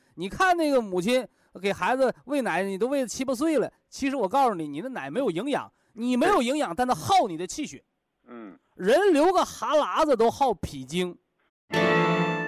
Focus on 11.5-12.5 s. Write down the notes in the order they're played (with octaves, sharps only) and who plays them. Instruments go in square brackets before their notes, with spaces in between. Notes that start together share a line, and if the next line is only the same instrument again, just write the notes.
[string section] E3 F3 A#3 [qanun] A3 D4 [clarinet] A5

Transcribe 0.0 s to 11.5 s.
你看那个母亲给孩子喂奶，你都喂七八岁了。其实我告诉你，你的奶没有营养，你没有营养，但它耗你的气血。嗯人流个哈喇子都耗脾经，